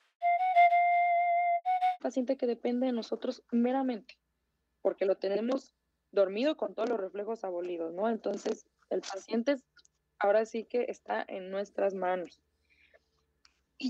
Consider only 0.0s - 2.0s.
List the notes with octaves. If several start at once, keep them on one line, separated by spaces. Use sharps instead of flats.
F5
F#5
F5
F5
F#5
F#5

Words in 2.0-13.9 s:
paciente que depende de nosotros meramente, porque lo tenemos dormido con todos los reflejos abolidos, ¿no? Entonces, el paciente ahora sí que está en nuestras manos. Y